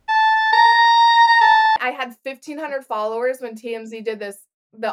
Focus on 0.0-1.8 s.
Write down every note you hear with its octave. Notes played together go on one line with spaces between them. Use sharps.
A5
A#5
A#5
A5